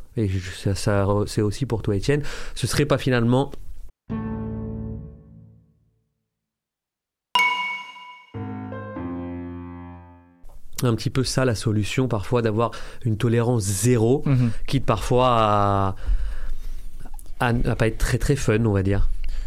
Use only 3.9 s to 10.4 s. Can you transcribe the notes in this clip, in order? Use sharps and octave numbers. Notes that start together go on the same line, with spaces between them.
A1 D2 A3
B5 C#7
G#1
C5
F2